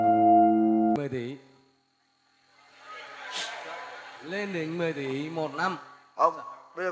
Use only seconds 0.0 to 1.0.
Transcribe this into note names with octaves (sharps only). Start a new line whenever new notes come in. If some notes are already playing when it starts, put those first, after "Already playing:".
Already playing: A2 F5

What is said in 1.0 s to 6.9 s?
10 tỷ. Lên đỉnh 10 tỷ một năm. Không bây giờ